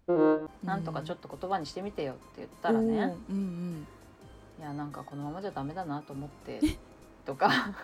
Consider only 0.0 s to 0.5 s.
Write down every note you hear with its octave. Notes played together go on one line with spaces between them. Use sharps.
F3
D#3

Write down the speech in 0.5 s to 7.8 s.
なんとかちょっと言葉にしてみてよって言ったらね。おーうんいやなんかこのままじゃダメだなと思ってとか。